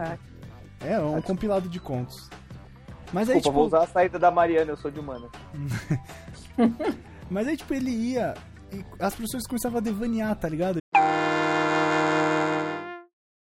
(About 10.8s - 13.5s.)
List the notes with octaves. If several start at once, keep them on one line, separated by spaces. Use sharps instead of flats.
G2 D#3 F4 G5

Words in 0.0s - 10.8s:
Caraca. É um compilado de contos. Mas aí, Desculpa, tipo, vou usar a saída da Mariana, eu sou de humana. Mas aí, tipo, ele ia. E as pessoas começavam a devanear, tá ligado?